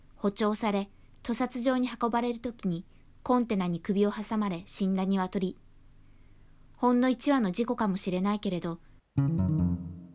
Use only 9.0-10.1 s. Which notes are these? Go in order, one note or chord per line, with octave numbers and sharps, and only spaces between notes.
C#3
E3
F#2
D#3
F2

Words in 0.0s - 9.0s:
補聴され、屠殺場に運ばれるときに、コンテナに首を挟まれ死んだ鶏。ほんの一羽の事故かもしれないけれど、